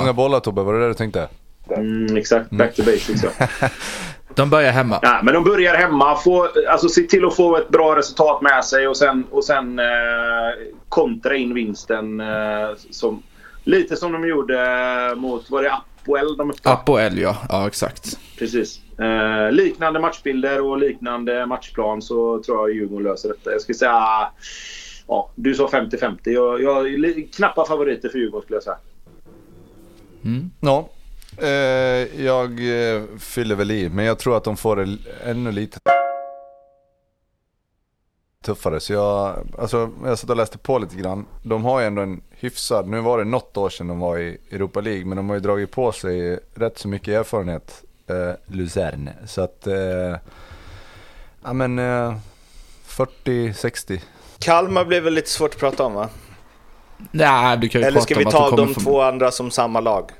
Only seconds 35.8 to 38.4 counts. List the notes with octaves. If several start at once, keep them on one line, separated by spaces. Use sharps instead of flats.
C#5 F5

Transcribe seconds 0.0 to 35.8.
Långa bollar Tobbe, var det det du tänkte? Mm, exakt, back to basics. Ja. De börjar hemma. Ja, men de börjar hemma. Få, alltså, se till att få ett bra resultat med sig och sen, och sen eh, kontra in vinsten. Eh, som, lite som de gjorde mot, var det Apoel de mötte? Apoel ja. Ja exakt. Precis. Eh, liknande matchbilder och liknande matchplan så tror jag Djurgården löser detta. Jag skulle säga... Ja, du sa 50-50. Jag, jag knappa favoriter för Djurgården skulle jag säga. Ja. Eh, jag eh, fyller väl i, men jag tror att de får det ännu lite